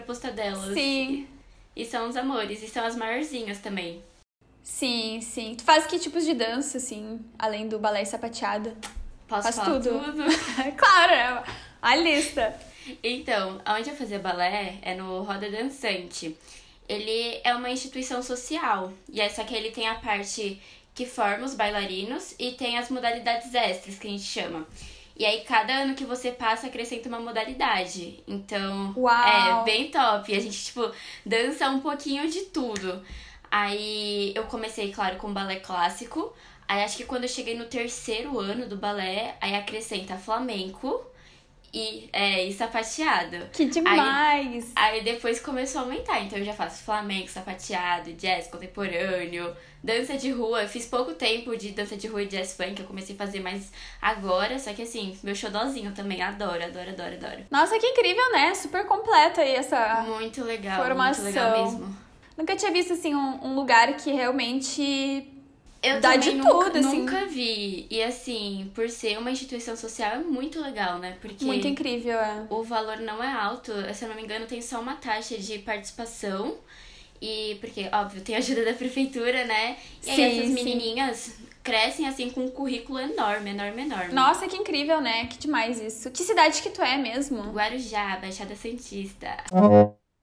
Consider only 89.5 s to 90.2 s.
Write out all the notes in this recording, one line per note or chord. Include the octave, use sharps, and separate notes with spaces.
F#3
G#3
G#2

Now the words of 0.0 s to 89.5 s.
postar delas. Sim, E são os amores, e são as maiorzinhas também. sim, sim. Tu faz que tipos de dança, assim, além do balé e sapateado? Posso Faz falar tudo. tudo? claro, é a lista. Então, onde eu fazia balé é no Roda Dançante. Ele é uma instituição social. E é só que ele tem a parte que forma os bailarinos e tem as modalidades extras, que a gente chama. E aí, cada ano que você passa, acrescenta uma modalidade. Então, Uau. é bem top. A gente, tipo, dança um pouquinho de tudo. Aí, eu comecei, claro, com balé clássico. Aí, acho que quando eu cheguei no terceiro ano do balé, aí acrescenta flamenco e, é, e sapateado. Que demais. Aí depois começou a aumentar, então eu já faço flamenco, sapateado, jazz contemporâneo, dança de rua. Fiz pouco tempo de dança de rua e jazz funk, eu comecei a fazer mais agora, só que assim, meu xodózinho também, adoro, adoro, adoro, adoro. Nossa, que incrível, né? Super completa aí essa. Muito legal, Formação. muito legal mesmo. Nunca tinha visto, assim, um, um lugar que realmente. Eu Dá de nunca, tudo, assim. nunca vi. E assim, por ser uma instituição social, é muito legal, né? Porque Muito incrível, é. o valor não é alto. Se eu não me engano, tem só uma taxa de participação. E porque, óbvio, tem a ajuda da prefeitura, né? E aí Sim, essas sim. menininhas crescem assim com um currículo enorme, enorme, enorme. Nossa, que incrível, né? Que demais isso. Que cidade que tu é mesmo? Guarujá, Baixada Santista,